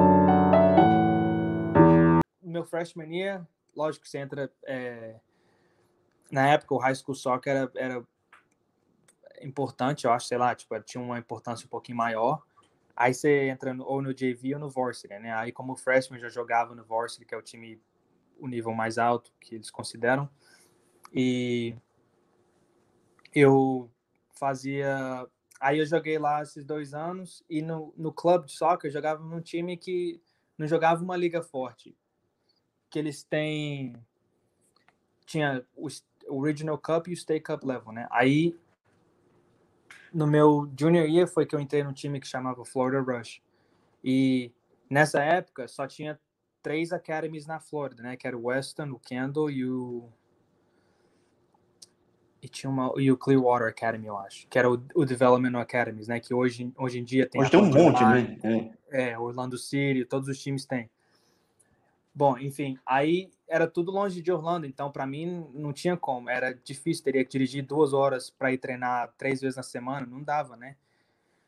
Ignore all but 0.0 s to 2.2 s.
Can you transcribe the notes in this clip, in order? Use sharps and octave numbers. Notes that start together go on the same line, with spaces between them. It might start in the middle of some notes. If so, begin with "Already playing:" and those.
Already playing: F#2 D3 F#3 A5
F#5
E5
A2 E3 F#5
E2 E3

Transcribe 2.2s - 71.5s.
meu freshman year, lógico que você entra é, na época o high school soccer era, era importante, eu acho, sei lá, tipo, tinha uma importância um pouquinho maior. Aí você entra no, ou no JV ou no Varsity, né? Aí como freshman já jogava no Varsity, que é o time o nível mais alto que eles consideram. E eu fazia aí eu joguei lá esses dois anos e no, no clube de soccer eu jogava num time que não jogava uma liga forte que eles têm tinha o, o Regional Cup e o State Cup level né aí no meu junior year foi que eu entrei num time que chamava Florida Rush. E nessa época só tinha três academies na Flórida, né? Que era o Weston, o Kendall e o e tinha uma e o Clearwater Academy, eu acho, que era o, o Development Academies, né? Que hoje, hoje em dia tem. Hoje tem um monte, né? É. é, Orlando City, todos os times têm. Bom, enfim, aí era tudo longe de Orlando, então para mim não tinha como, era difícil, teria que dirigir duas horas para ir treinar três vezes na semana, não dava, né?